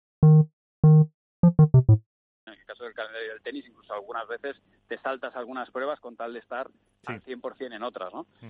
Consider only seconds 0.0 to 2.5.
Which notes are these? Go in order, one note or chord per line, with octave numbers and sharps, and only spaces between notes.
D#3
D#3
F3
D#3
C3
A2